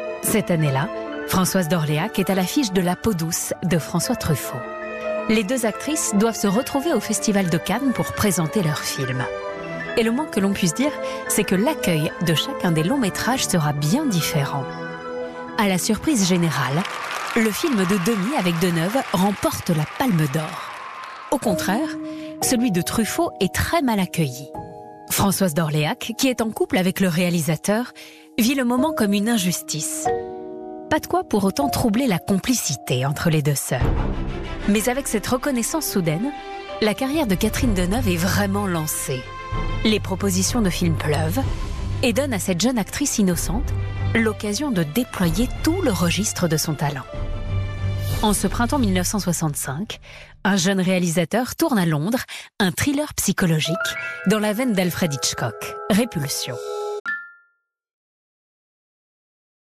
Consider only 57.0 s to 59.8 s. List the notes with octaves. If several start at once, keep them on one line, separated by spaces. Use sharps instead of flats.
F6 A6